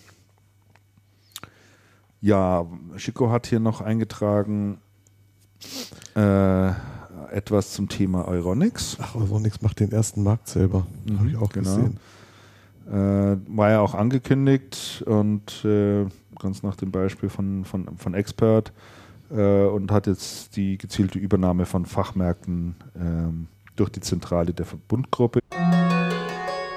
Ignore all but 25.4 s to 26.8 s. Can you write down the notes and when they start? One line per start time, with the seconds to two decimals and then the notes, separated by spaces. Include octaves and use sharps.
25.52 F3 F#4
25.72 C#5
25.90 B3
26.10 G#3
26.29 F#4
26.48 C#5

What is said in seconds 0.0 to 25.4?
Ja, Chico hat hier noch eingetragen äh, etwas zum Thema Euronics. Ach, Euronics macht den ersten Markt selber. Mhm, Habe ich auch genau. gesehen. Äh, war ja auch angekündigt und äh, ganz nach dem Beispiel von, von, von Expert äh, und hat jetzt die gezielte Übernahme von Fachmärkten ähm, durch die Zentrale der Verbundgruppe